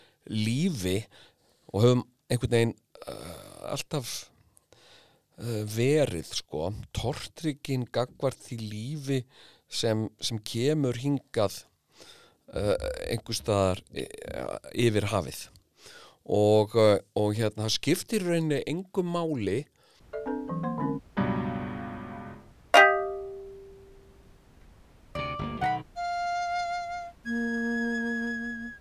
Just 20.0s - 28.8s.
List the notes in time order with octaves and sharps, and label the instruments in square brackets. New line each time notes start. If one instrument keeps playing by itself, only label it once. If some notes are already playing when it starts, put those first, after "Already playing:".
[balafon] A4 D5 E5
C4 D4 A4 B4
E3 F#3 B4
A#3 C5 C6
D3 G#3 C4 C#4 E4 A#4
[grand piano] C#2 G2 B2 F#3 G3
[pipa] G4 D#5 F5
[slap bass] D2 C3 [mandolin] D5
[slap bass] G1 D2 A#3
[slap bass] B1 D#3 [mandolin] F#5 A#5 B5
[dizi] F5
[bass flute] A#3 [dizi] G#6